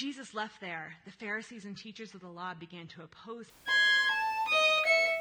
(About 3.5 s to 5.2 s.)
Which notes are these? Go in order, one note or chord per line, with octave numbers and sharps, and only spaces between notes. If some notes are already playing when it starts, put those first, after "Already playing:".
C6 G#6
A5
D#5 D#6
E5 C#7